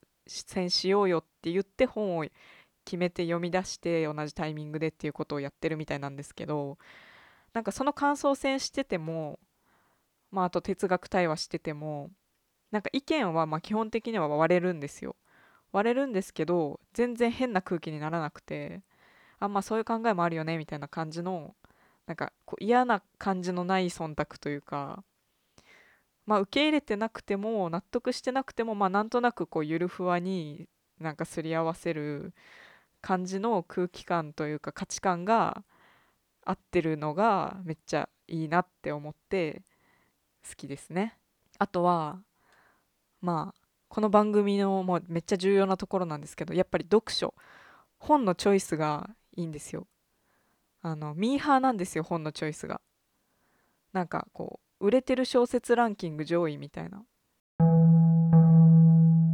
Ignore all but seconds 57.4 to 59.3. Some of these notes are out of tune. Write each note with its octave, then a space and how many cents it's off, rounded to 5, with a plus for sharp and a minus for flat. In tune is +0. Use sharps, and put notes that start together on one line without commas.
E3 +0
E3 -15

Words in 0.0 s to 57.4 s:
戦しようよって言って本を決めて読み出して同じタイミングでっていうことをやってるみたいなんですけどなんかその感想戦しててもまああと哲学対話しててもなんか意見はま基本的には割れるんですよ。割れるんですけど全然変な空気にならなくてあんまそういう考えもあるよねみたいな感じのなんかこう嫌な感じのない忖度というかまあ受け入れてなくても納得してなくてもまあなんとなくこうゆるふわになんかすり合わせる感じの空気感というか価値観が合ってるのがめっちゃいいなって思って好きですね。あとはまあこの番組のもうめっちゃ重要なところなんですけどやっぱり読書本のチョイスがいいんですよ。あのミーハーなんですよ本のチョイスが。なんかこう売れてる小説ランキング上位みたいな。